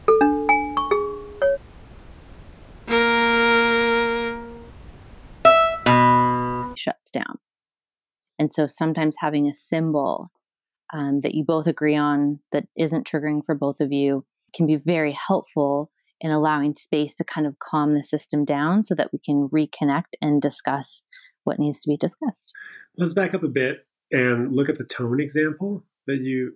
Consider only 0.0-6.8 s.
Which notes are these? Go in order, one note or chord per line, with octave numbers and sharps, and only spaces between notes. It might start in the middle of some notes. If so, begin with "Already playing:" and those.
A4
D4
G#5
C#6
G#4
C#5
A#3 A#4
E5
B2